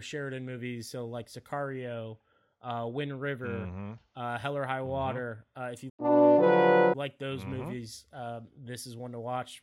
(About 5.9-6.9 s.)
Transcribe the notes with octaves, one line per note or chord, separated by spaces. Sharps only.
B2 D4
D3 F3 F#3 G4 B4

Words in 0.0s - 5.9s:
Sheridan movies, so like Sicario, uh, Wind River, Mhm. uh, Hell or High Water. Uh, if you